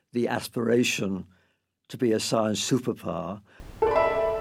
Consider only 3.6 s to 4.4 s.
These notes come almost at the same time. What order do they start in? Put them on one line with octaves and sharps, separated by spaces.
A4 D5 B5 E5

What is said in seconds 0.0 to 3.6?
the aspiration to be a science superpower,